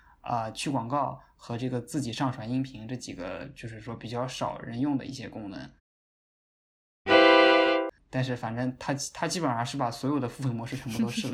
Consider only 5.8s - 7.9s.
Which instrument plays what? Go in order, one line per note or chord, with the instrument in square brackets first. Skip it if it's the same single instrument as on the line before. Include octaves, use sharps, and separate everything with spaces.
[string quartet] E4 G4 B4 C5 F5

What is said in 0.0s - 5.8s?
啊去广告和这个自己上传音频这几个就是说比较少人用的一些功能。